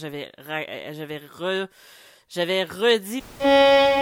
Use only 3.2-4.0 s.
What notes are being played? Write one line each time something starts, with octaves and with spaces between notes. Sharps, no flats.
C#4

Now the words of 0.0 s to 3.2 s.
j'avais j'avais j'avais redit